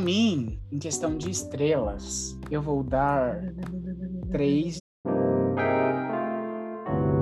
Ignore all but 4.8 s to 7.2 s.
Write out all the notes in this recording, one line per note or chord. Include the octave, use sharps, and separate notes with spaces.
G2 C3 F3 A#3 D#4
C3 D#4 G#4 A#4 E5 G5
A3 F4
G1 D2 C3 E3 F#3 F#4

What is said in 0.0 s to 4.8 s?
mim, em questão de estrelas, eu vou dar 3